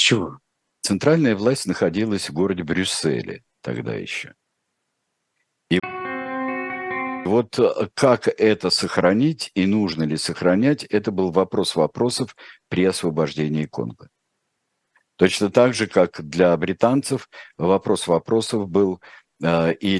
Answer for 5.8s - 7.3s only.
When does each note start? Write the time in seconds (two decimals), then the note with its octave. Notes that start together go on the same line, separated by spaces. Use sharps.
5.83 F#4
6.05 C4
6.26 C4
6.48 F#4
6.70 F#4
6.91 C4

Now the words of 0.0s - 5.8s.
чего? Центральная власть находилась в городе Брюсселе тогда еще. И